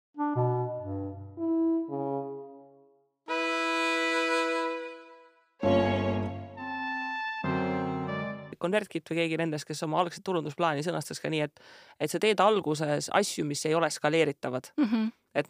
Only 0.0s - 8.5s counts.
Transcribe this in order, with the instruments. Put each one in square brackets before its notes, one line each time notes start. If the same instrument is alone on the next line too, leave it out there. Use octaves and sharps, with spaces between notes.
[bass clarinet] D4
B2
G2
[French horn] E4
C#3
[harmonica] E4 [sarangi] B4
[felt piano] G1 F4 [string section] A#3 C#4 C#5
[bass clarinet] C4 [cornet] A5
[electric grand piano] F#2 F#3 [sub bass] D3 [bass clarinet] C4 [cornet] C5
[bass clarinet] G#3 [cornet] D5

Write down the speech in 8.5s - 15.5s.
ConvertKit või keegi nendest, kes oma algset turundusplaani sõnastas ka nii, et et sa teed alguses asju, mis ei ole skaleeritavad mm. -hmm et